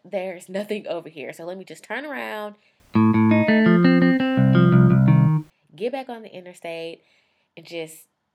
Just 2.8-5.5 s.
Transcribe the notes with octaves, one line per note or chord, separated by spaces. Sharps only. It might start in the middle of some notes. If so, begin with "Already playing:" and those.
A2
A2
D#4
A3
F3
C4
C4
C4
C2
F3
C2
C2
D#3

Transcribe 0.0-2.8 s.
there's nothing over here. So let me just turn around,